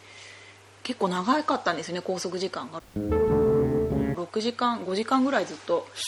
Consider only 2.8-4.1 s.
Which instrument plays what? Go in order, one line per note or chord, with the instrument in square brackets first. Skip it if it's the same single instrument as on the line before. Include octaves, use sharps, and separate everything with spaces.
[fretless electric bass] G#2
[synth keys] D#2 A4
[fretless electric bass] E1 D2 D3
D2 C3
D2 G2 C#3